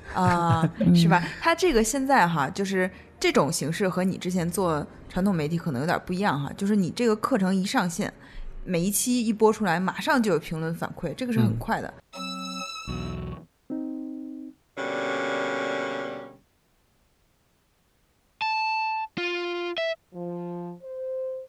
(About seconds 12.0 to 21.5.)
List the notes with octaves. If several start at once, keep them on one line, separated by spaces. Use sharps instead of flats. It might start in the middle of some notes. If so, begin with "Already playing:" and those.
F#3 C4 E6
B1 E2 F#4
C4 D#4
B2 D3 G3 A#3 C#4
A5
F4
E5
F3
C5